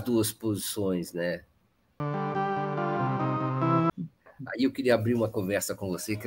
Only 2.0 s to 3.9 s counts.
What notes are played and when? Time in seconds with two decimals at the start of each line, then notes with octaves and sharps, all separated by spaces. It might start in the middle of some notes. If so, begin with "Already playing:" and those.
Already playing: D3
2.14 G3
2.35 G3 G4
2.57 D3
2.77 G3 F4
2.99 C3
3.20 C3 D#4
3.40 C3
3.62 E3 E4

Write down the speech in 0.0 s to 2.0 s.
duas posições, né?